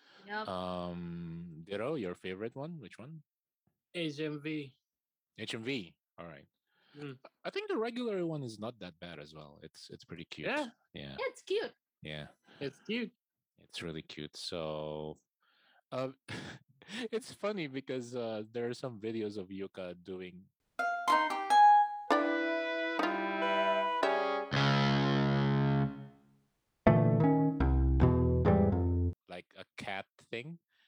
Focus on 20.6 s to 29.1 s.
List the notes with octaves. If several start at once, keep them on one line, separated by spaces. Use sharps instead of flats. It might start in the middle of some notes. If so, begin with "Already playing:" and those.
F5
D#4 F4 C6
G4
G#5
D4 E4 B4 D5 G5
G3 D#4 F4
B4
G3 C#4 G4 G#4 E5
C#2 C#3
A#2 D3 E3 A3
D#3 C#4
C2
E2 B2
E2 G#2 E3 G3
F2